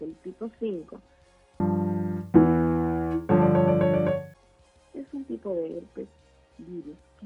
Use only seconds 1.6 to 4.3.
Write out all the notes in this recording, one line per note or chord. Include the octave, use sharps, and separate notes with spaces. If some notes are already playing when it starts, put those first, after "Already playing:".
Already playing: G2 F3
E2 E3
G2 D3 F3 C#5
D5
C#5
D5
C#5
D5
C#5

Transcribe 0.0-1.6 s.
el tipo 5,